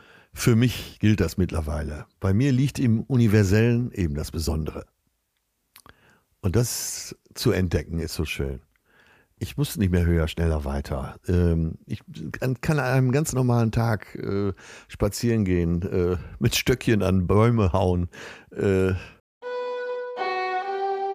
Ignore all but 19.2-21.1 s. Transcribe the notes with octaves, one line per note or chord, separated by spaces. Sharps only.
B4
F#4
G4